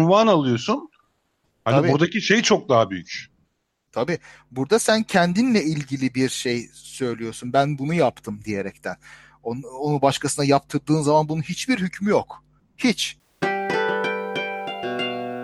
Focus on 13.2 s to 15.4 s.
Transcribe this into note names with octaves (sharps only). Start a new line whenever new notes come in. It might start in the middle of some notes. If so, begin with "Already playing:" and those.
G3 G4
A4 B4
G3
G5
G3 G5
F5
B2
F5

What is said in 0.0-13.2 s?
unvan alıyorsun. Hani Tabii. buradaki şey çok daha büyük. Tabii. Burada sen kendinle ilgili bir şey söylüyorsun. Ben bunu yaptım diyerekten. Onu, onu başkasına yaptırdığın zaman bunun hiçbir hükmü yok. Hiç.